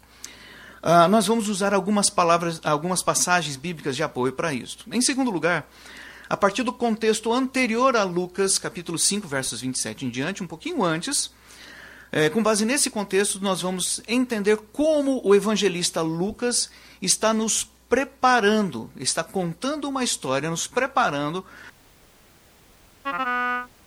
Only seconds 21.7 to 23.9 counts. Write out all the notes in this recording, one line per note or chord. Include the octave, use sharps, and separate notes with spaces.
C#4
F3
C4
B3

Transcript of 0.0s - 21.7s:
Uh, nós vamos usar algumas palavras, algumas passagens bíblicas de apoio para isso. Em segundo lugar, a partir do contexto anterior a Lucas, capítulo 5, versos 27 em diante, um pouquinho antes, é, com base nesse contexto, nós vamos entender como o evangelista Lucas está nos preparando, está contando uma história, nos preparando